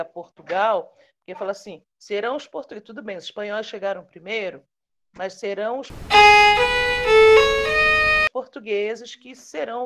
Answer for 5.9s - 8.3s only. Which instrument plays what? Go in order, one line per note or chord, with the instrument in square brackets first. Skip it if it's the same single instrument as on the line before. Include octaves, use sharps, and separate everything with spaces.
[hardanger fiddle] G#4
B4
A4
C#5
D#5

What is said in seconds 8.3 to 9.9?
portugueses que serão